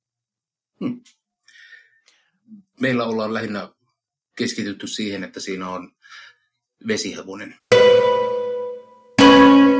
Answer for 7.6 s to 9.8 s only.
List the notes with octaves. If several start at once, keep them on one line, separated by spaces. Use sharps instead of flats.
B4
C#4 B4